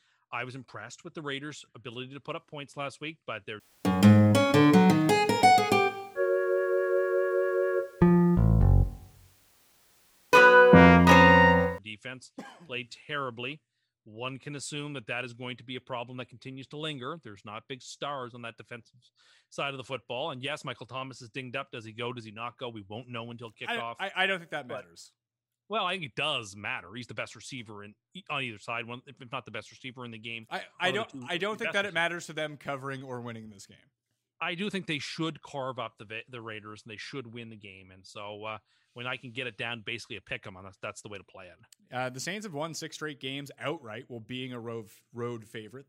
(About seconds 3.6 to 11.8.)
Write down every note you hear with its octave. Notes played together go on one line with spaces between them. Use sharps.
F#2
G#2
C#4
D3
F#3
D#3
G#4
A#4
F#5
G#4
G4
F#4 A#4 C#5
F3
A1
F#1
F#3 B3 B4
F2 A#3
B3 C#4 C5 A#5